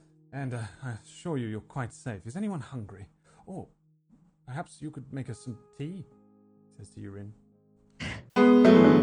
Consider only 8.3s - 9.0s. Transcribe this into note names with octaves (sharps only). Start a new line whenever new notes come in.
G#3 B3
F#3 A3
E3 G#3
D3 F#3